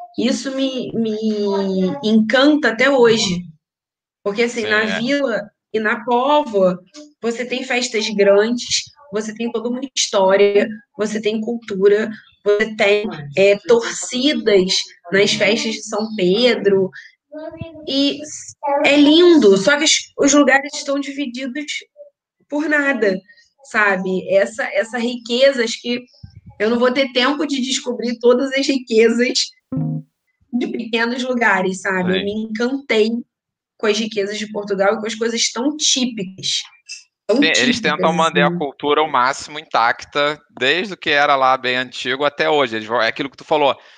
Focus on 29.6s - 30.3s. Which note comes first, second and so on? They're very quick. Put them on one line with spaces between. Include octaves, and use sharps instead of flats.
C4 D#3 A#3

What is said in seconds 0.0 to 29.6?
Isso me, me encanta até hoje. Porque, assim, na é. vila e na Póvoa, você tem festas grandes, você tem toda uma história, você tem cultura, você tem é, torcidas nas festas de São Pedro. E é lindo, só que os lugares estão divididos por nada, sabe? Essa, essa riqueza, acho que eu não vou ter tempo de descobrir todas as riquezas